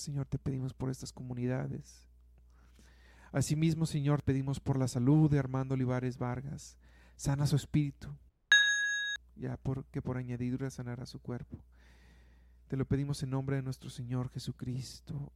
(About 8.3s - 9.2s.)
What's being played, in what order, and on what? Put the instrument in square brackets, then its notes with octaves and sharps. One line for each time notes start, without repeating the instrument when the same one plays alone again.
[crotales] G#6